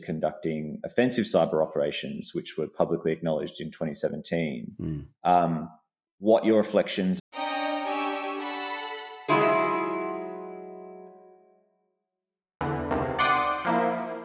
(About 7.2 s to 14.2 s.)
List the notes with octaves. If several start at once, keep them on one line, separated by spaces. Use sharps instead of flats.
C#4 D4 D#5 G5 A#5 C#7
D4 G4 G#5 C#6 E6
A4 F#5 B5
F#3 G#3 E4 F4 G#4
E2 D3 E3
C#2 C3 D#3
D5 F#5 G5 C6 D6 D#6
F3 A#3 E4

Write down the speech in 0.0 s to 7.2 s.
conducting offensive cyber operations, which were publicly acknowledged in 2017. Mm. Um, what your reflections